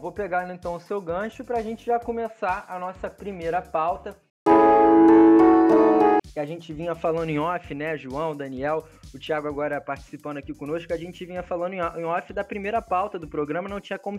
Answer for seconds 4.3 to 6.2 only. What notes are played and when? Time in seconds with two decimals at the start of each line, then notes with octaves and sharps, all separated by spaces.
4.46 A3 C#4 E4 G#4
5.08 A4
5.39 F#4
5.69 A3 D#4
6.00 G#4